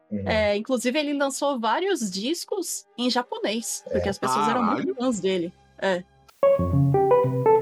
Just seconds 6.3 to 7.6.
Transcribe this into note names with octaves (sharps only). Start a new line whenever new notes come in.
C#5
F2
C#3
G4
B4
C3
A4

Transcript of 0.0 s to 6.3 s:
Uhum. É, inclusive, ele lançou vários discos em japonês, porque as pessoas eram muito fãs dele.